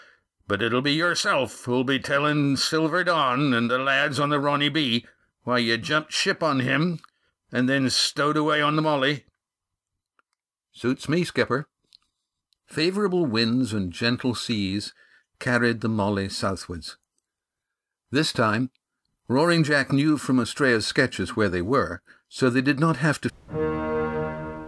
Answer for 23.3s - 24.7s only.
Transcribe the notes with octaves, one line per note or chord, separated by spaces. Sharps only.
D#2 D#3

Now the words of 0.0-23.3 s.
But it'll be yourself who'll be telling Silver Dawn and the lads on the Ronnie B why you jumped ship on him and then stowed away on the Molly. Suits me, Skipper. Favourable winds and gentle seas carried the Molly southwards. This time, Roaring Jack knew from Astraea's sketches where they were, so they did not have to